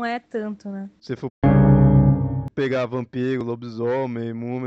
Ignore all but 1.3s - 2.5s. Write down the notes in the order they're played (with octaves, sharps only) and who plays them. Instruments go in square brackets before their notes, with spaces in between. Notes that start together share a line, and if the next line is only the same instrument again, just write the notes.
[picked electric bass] C2 G2 C#3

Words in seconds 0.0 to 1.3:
é tanto, né? Se for